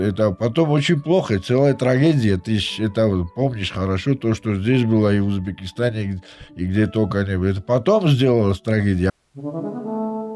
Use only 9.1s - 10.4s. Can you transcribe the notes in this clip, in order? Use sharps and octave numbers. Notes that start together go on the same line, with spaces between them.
C#3
D3
E3
G#3
B3
A3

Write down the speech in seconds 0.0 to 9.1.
это, потом очень плохо, целая трагедия. Ты это помнишь хорошо, то, что здесь было и в Узбекистане, и, где только не было. Это потом сделалась трагедия.